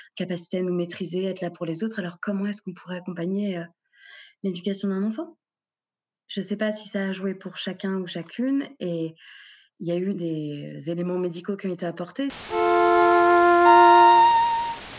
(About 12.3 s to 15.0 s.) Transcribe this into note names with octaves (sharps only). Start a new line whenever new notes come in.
F4 A4
A#5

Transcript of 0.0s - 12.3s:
capacité à nous maîtriser, être là pour les autres. Alors comment est-ce qu'on pourrait accompagner l'éducation d'un enfant? Je ne sais pas si ça a joué pour chacun ou chacune et il y a eu des éléments médicaux qui ont été apportés.